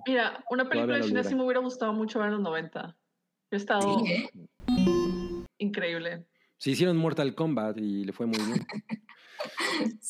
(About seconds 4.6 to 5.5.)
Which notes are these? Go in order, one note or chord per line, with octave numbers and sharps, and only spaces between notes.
B3
F#3
F4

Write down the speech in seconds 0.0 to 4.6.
Mira, una película de China sí me hubiera gustado mucho ver en los 90. Yo he estado Sí, ¿eh?